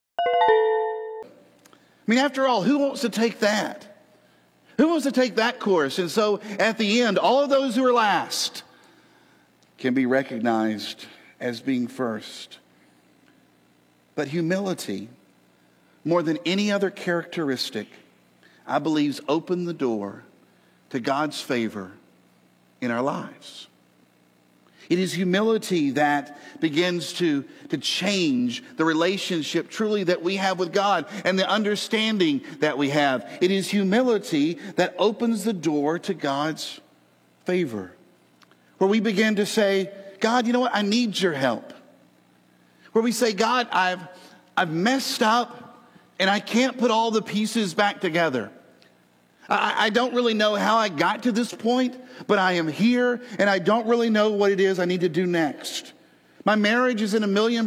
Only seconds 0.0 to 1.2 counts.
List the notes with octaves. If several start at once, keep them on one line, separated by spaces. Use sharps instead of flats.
F5
B4
F5
A5
A4